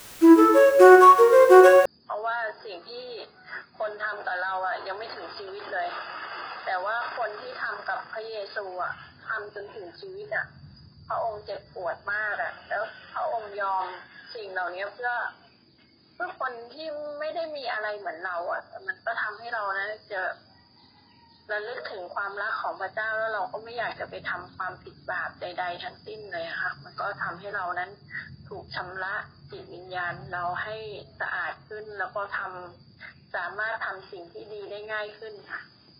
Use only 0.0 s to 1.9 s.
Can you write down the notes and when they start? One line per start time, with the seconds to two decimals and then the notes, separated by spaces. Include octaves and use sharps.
0.22 E4
0.37 A4
0.54 C#5
0.79 F#4
1.01 C#6
1.18 A#4
1.31 C5
1.49 F#4
1.63 C#5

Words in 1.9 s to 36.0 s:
เพราะว่าสิ่งที่คนทำกับเราอะ ยังไม่ถึงชีวิตเลยแต่ว่าคนที่ทำกับพระเยซูอะทำจนถึงชีวิตอะพระองค์เจ็บปวดมากอะ แล้วพระองค์ยอมสิ่งเหล่านี้เพื่อเพื่อคนที่ไม่ได้มีอะไรเหมือนเราอะมันก็ทำให้เรานะจะระลึกถึงความรักของพระเจ้าแล้วเราก็ไม่อยากจะไปทำความผิดบาปใด ๆ ทั้งสิ้นเลยค่ะ มันก็ทำให้เรานั้นถูกชำระจิตวิญญาณเราให้สะอาดขึ้นแล้วก็ทำสามารถทำสิ่งที่ดีได้ง่ายขึ้นค่ะ